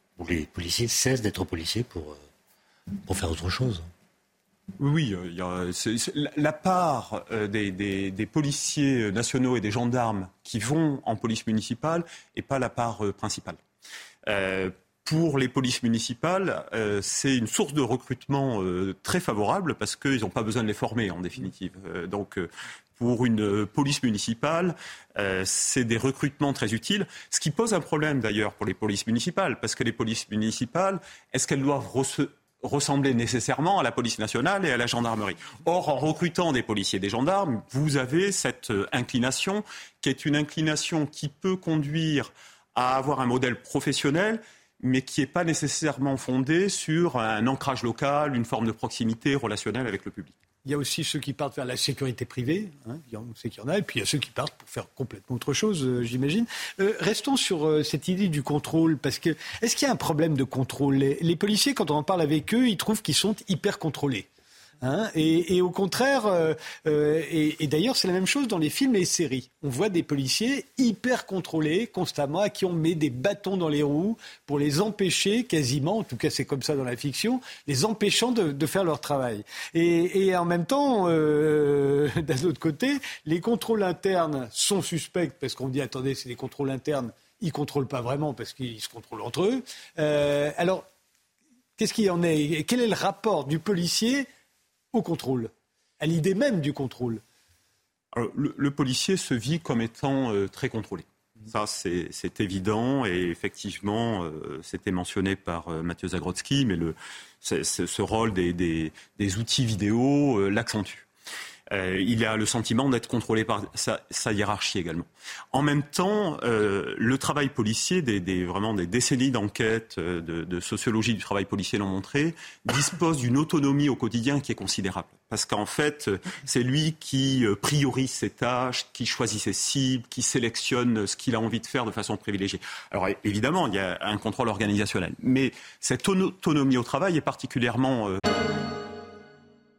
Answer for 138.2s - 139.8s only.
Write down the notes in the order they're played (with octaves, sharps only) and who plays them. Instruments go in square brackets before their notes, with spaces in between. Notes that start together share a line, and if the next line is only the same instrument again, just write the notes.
[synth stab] F#2 D3 G#3 A#3 G#4 F#6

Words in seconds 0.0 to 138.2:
où les policiers cessent d'être policiers pour, euh, pour faire autre chose? Oui, a, la part euh, des, des, policiers nationaux et des gendarmes qui vont en police municipale n'est pas la part euh, principale pour les polices municipales, euh, c'est une source de recrutement euh, très favorable parce qu'ils n'ont pas besoin de les former en définitive. Euh, donc pour une police municipale, c'est des recrutements très utiles, ce qui pose un problème d'ailleurs pour les polices municipales, parce que les polices municipales, est-ce qu'elles doivent ressembler nécessairement à la police nationale et à la gendarmerie? Or, en recrutant des policiers et des gendarmes, vous avez cette inclination qui est une inclination qui peut conduire à avoir un modèle professionnel mais qui n'est pas nécessairement fondé sur un ancrage local, une forme de proximité relationnelle avec le public. Il y a aussi ceux qui partent vers la sécurité privée, hein, on sait qu'il y en a, et puis il y a ceux qui partent pour faire complètement autre chose, euh, j'imagine. Euh, restons sur euh, cette idée du contrôle, parce que est-ce qu'il y a un problème de contrôle? Les, policiers, quand on en parle avec eux, ils trouvent qu'ils sont hyper contrôlés. Hein, et, au contraire, euh, euh, et, d'ailleurs c'est la même chose dans les films et les séries. On voit des policiers hyper contrôlés constamment, à qui on met des bâtons dans les roues pour les empêcher quasiment, en tout cas c'est comme ça dans la fiction, les empêchant de, faire leur travail. Et, en même temps, euh, d'un autre côté, les contrôles internes sont suspects parce qu'on dit attendez, c'est des contrôles internes, ils ne contrôlent pas vraiment parce qu'ils se contrôlent entre eux. alors, qu'est-ce qu'il y en est? Quel est le rapport du policier au contrôle, à l'idée même du contrôle le, policier se vit comme étant euh, très contrôlé. Ça, c'est évident et effectivement, euh, c'était mentionné par euh, Mathieu Zagrodzki, mais le, ce rôle des, des outils vidéo l'accentue. Euh, il a le sentiment d'être contrôlé par sa, hiérarchie également. En même temps, euh, le travail policier, des, vraiment des décennies d'enquête, euh, de, sociologie du travail policier l'ont montré, dispose d'une autonomie au quotidien qui est considérable. Parce qu'en fait, c'est lui qui priorise ses tâches, qui choisit ses cibles, qui sélectionne ce qu'il a envie de faire de façon privilégiée. Alors évidemment, il y a un contrôle organisationnel, mais cette autonomie au travail est particulièrement